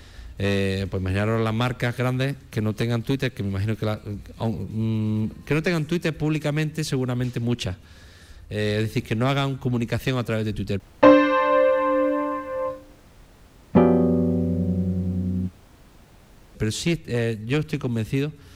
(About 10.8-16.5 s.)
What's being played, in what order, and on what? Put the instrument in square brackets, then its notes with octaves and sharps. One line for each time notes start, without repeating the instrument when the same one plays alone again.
[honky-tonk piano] D4 C5
[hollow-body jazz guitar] F#2 F3 F#3 B3 G4 D5